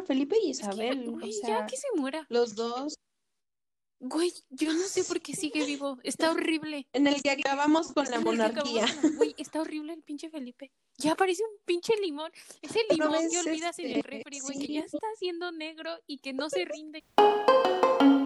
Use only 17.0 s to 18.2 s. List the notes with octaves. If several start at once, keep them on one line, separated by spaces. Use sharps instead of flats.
G#4
C5
F#4
C5
C#4